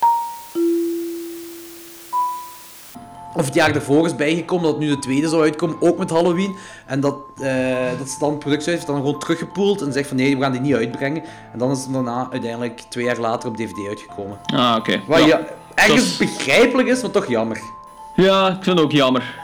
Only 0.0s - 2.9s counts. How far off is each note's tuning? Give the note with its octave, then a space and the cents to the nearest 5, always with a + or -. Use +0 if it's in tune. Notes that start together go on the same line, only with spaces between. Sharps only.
A#5 +5
E4 +45
B5 +5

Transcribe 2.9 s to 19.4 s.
Of het jaar ervoor is bijgekomen dat nu de tweede zou uitkomen, ook met Halloween. En dat, eh, dat ze dan het productiehuis heeft dan gewoon teruggepoeld en zegt van nee, we gaan die niet uitbrengen. En dan is het daarna uiteindelijk twee jaar later op DVD uitgekomen. Ah, oké. Wat Ja. ja, ergens begrijpelijk is, maar toch jammer. Ja, ik vind het ook jammer.